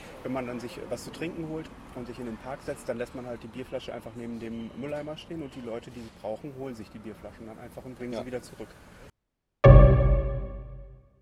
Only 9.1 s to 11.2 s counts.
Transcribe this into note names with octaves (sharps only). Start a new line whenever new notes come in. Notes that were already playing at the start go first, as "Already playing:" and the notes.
G1 C2 C3 C#5 D5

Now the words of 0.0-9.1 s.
wenn man dann sich was zu trinken holt und sich in den Park setzt, dann lässt man halt die Bierflasche einfach neben dem Mülleimer stehen und die Leute, die sie brauchen, holen sich die Bierflaschen dann einfach und bringen Ja. sie wieder zurück.